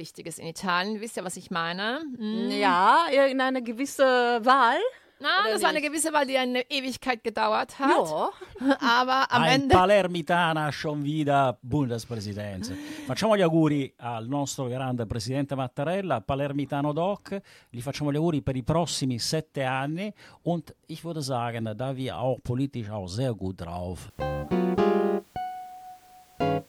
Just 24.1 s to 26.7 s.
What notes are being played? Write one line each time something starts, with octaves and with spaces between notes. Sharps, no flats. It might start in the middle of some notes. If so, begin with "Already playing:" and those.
D2 C5 G5
F#3 A3 B3 F4
G3 G#3 F4 G4 G#4
F#5
G2 D#3 C#4 G#4 B4 F5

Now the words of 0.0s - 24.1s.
Wichtiges in Italien. Wisst ihr, was ich meine? Hm? Ja, irgendeine gewisse Wahl. Na, Oder das war eine nicht? gewisse Wahl, die eine Ewigkeit gedauert hat. Ja. Aber am Ein Ende. Palermitana schon wieder Bundespräsident. Facciamo gli auguri al nostro grande presidente Mattarella, Palermitano Doc. Gli facciamo gli auguri per i prossimi sette anni. Und ich würde sagen, da wir auch politisch auch sehr gut drauf